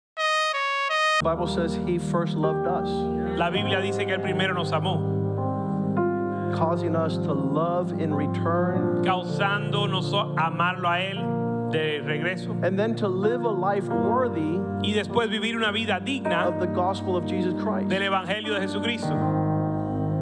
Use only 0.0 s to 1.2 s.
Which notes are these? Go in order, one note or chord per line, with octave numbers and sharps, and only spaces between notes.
D#5
C#5
D#5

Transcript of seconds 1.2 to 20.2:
Bible says he first loved us, La Biblia dice que Él primero nos amó, causing us to love in return. causándonos amarlo a Él de regreso and then to live a life worthy y después vivir una vida digna of the gospel of Jesus Christ. del Evangelio de Jesucristo.